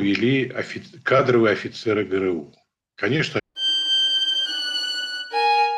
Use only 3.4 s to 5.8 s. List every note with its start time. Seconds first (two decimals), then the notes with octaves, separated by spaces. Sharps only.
3.59 G6
4.48 F#6
5.32 A#4 G#5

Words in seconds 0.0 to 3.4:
вели офи... кадровые офицеры ГРУ. Конечно,